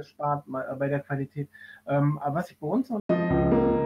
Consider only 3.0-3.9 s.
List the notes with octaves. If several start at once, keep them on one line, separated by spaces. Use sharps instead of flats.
F3 D#5
C#2
A#3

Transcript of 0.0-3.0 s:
spart, mal, äh, bei der Qualität. Ähm, aber was ich bei uns auch